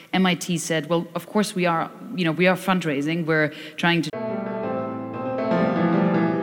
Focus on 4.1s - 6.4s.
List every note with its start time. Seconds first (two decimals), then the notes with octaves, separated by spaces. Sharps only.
4.13 B2 A3
4.30 G3
4.46 A3
4.63 A2 E3 C4
5.14 B2 C4
5.25 C4
5.38 A3
5.51 F3
5.58 G3
5.63 B2 F3
5.76 E3
5.80 F3
5.93 G3
5.97 F3
6.13 B2 E3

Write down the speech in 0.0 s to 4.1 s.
MIT said, well, of course we are, you know, we are fundraising, we're trying to